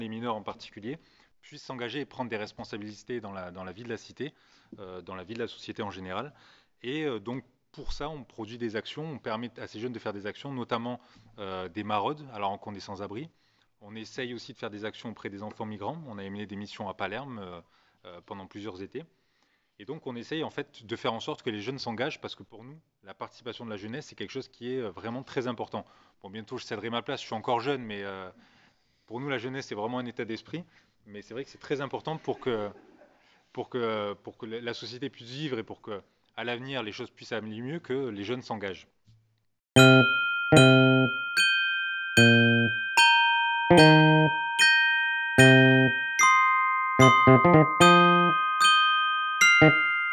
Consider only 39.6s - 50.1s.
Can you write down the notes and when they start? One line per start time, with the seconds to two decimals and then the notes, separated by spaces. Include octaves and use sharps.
39.76 C3 F6 D#7 G7
40.52 D#3
40.56 C3 F6 D#7 G7
41.37 G6 D#7 G7
42.17 A#2 G6 D#7 G7
42.97 A#5 G6 D#7 G7
43.71 F3
43.78 D#3 A#5 G6 D#7 G7
44.59 G6 A#6 D#7 G7
45.38 C3 G6 A#6 D#7 G7
46.19 C6 D#6 C7
46.99 C3 C6 D#6 C7
47.27 C3
47.45 F3
47.54 D#3
47.80 F3 D#6 G6 D#7 G7
48.61 D#6 G6 D#7 G7
49.41 F6 C7 F7
49.62 D#3